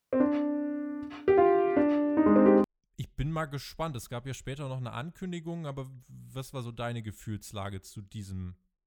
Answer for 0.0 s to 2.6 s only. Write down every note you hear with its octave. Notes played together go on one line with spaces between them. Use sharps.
C4
D4
G4
F4
D4
D#4
G#3
C4
G4